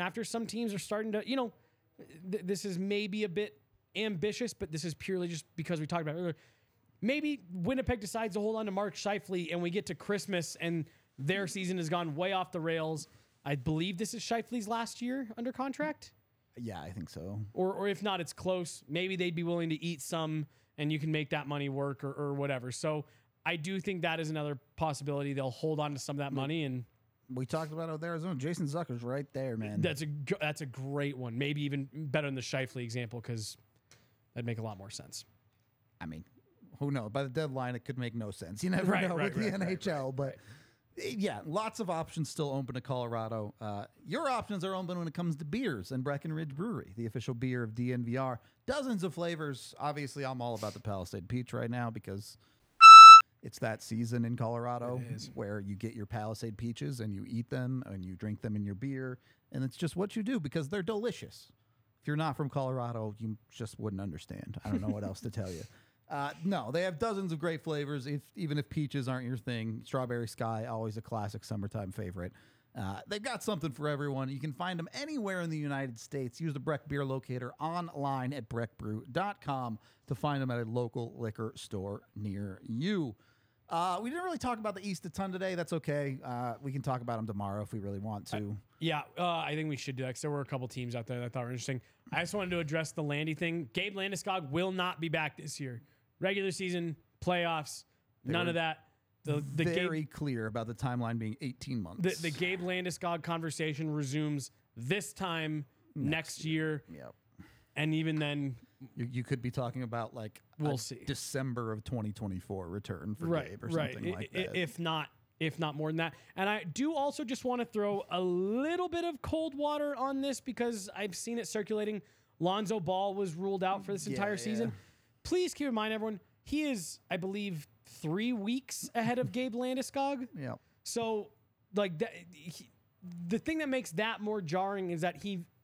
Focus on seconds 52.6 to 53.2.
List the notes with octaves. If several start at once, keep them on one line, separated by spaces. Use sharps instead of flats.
E6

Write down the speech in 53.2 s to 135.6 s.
it's that season in Colorado where you get your Palisade peaches and you eat them and you drink them in your beer. And it's just what you do because they're delicious. If you're not from Colorado, you just wouldn't understand. I don't know what else to tell you. Uh, no, they have dozens of great flavors. If even if peaches aren't your thing, strawberry sky always a classic summertime favorite. Uh, they've got something for everyone. You can find them anywhere in the United States. Use the Breck Beer Locator online at breckbrew.com to find them at a local liquor store near you. Uh, we didn't really talk about the East a ton today. That's okay. Uh, we can talk about them tomorrow if we really want to. Yeah, uh, I think we should do that because there were a couple teams out there that I thought were interesting. I just wanted to address the Landy thing. Gabe Landeskog will not be back this year. Regular season, playoffs, none were of that. The the Very Gabe, clear about the timeline being 18 months. the, the Gabe Landeskog conversation resumes this time next, year, Yep. And even then, You, you could be talking about like We'll a see. December of 2024 return for right, Gabe or right. something I- like that. If not, if not more than that. And I do also just want to throw a little bit of cold water on this because I've seen it circulating. Lonzo Ball was ruled out for this entire Yeah. season. Please keep in mind, everyone, he is, I believe, three weeks ahead of Gabe Landeskog. yeah. So, like that, he, the thing that makes that more jarring is that he